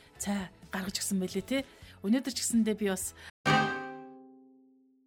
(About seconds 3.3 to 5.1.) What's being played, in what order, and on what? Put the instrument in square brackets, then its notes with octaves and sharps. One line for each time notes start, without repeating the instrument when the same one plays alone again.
[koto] C4 G4 G#4 C5